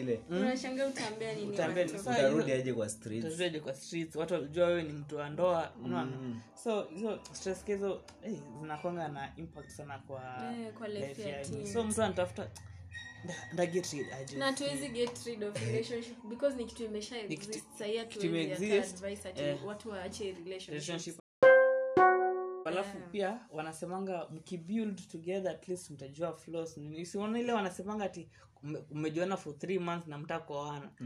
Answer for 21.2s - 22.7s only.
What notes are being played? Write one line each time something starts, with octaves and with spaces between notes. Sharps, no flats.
C5
F#4